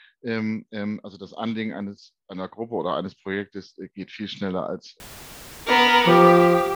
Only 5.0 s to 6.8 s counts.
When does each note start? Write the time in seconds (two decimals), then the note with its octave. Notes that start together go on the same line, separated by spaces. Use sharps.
5.67 B3 A#4
6.07 F3 G4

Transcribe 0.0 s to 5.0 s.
Ähm, ähm, also das Anlegen eines, einer Gruppe oder eines Projektes geht viel schneller als